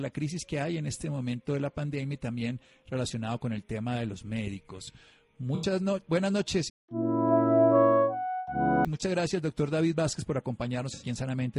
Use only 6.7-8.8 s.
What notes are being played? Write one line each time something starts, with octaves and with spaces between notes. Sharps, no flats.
A#2 A#3 C#4 E4
E5
C#5
F#5
C#2 C#3 E3 B3 E4 F#5